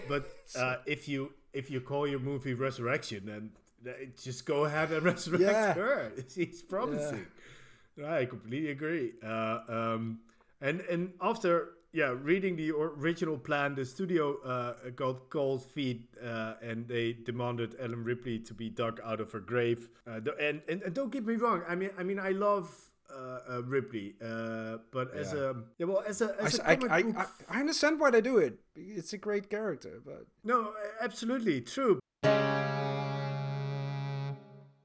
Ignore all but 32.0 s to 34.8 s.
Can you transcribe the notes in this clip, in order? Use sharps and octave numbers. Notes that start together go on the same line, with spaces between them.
C#3 G3 G#3 C#4